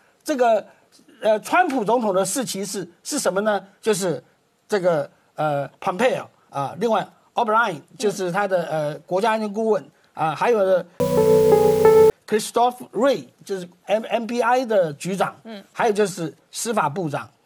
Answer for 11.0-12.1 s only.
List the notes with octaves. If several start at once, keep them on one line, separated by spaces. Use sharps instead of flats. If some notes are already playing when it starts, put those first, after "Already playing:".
Already playing: F#2 D#3 F#3 B3 B4 C#5
A4
G#4
A4